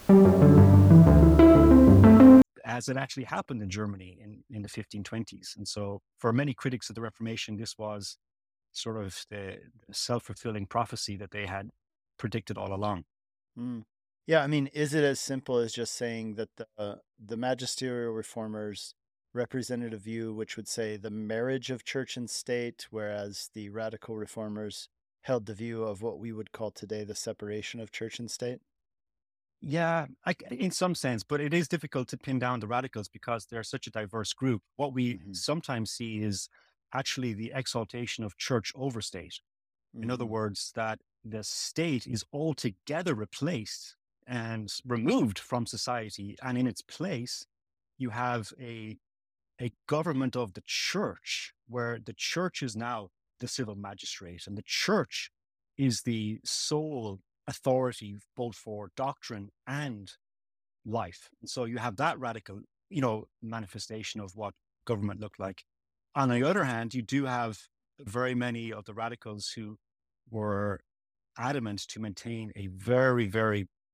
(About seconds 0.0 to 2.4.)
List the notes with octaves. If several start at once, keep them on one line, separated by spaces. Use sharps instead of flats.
G3
F#2
D3
G2
G2
E3
D2
E4
E4
D2
C4
G2
A3
C4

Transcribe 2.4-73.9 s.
as it actually happened in Germany in, in the 1520s. And so for many critics of the Reformation, this was sort of the self-fulfilling prophecy that they had predicted all along. Mm. Yeah, I mean, is it as simple as just saying that the uh, the magisterial reformers represented a view which would say the marriage of church and state, whereas the radical reformers held the view of what we would call today the separation of church and state? Yeah, I, in some sense, but it is difficult to pin down the radicals because they're such a diverse group. What we Mhm. sometimes see is actually the exaltation of church over state. In other Mhm. words, that the state is altogether replaced and removed from society, and in its place, you have a a government of the church, where the church is now the civil magistrate, and the church is the sole authority both for doctrine and life. And so you have that radical, you know, manifestation of what government looked like. On the other hand, you do have very many of the radicals who were adamant to maintain a very, very